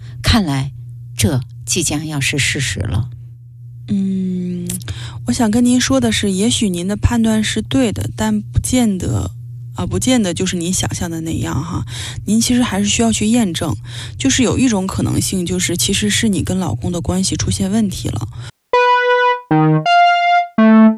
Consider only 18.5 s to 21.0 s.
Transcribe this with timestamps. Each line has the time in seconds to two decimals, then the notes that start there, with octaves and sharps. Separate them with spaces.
18.73 B4
19.51 D#3
19.86 F5
20.58 A3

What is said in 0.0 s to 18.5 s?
看来这即将要是事实了。嗯，我想跟您说的是，也许您的判断是对的，但不见得啊，不见得就是您想象的那样哈。您其实还是需要去验证，就是有一种可能性，就是其实是你跟老公的关系出现问题了，